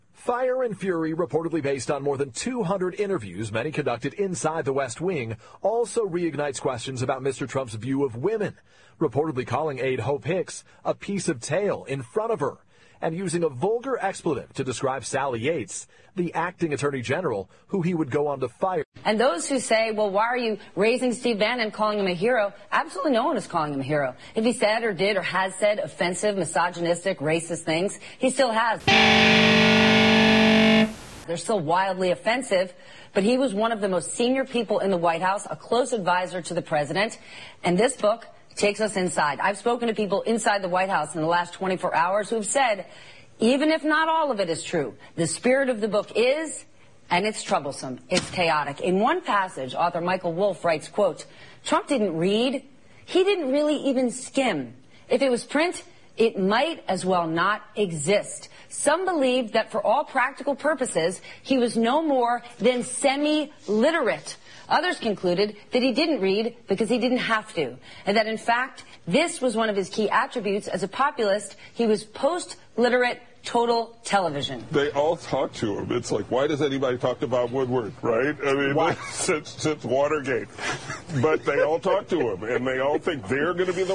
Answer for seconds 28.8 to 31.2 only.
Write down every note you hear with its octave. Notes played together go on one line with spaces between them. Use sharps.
A3 G4